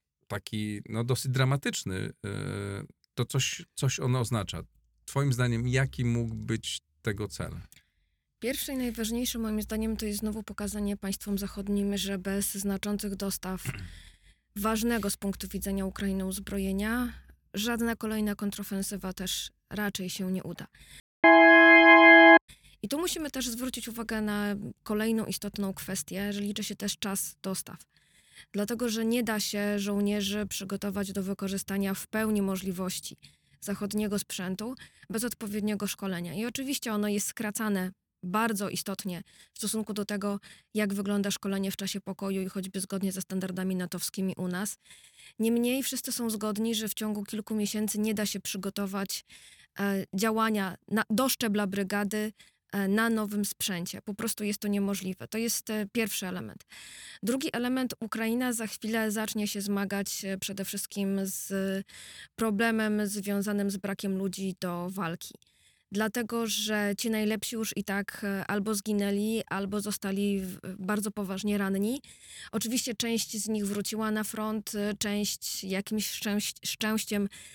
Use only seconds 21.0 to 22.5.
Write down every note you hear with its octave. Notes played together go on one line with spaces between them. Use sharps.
E4 G#5 C6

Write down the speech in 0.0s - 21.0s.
taki no, dosyć dramatyczny, e, to coś, coś ono oznacza. Twoim zdaniem, jaki mógł być tego cel? Pierwsze i najważniejsze moim zdaniem to jest znowu pokazanie państwom zachodnim, że bez znaczących dostaw ważnego z punktu widzenia Ukrainy uzbrojenia, żadna kolejna kontrofensywa też raczej się nie uda.